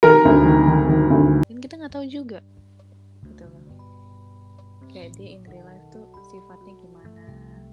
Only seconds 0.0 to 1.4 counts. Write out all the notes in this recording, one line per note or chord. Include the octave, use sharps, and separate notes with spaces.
D#3 A#4
D2
D#3
D#3
D#3
D2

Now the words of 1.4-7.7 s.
Kan kita nggak tahu juga. Gitu loh. Kayak dia in real life tuh sifatnya gimana?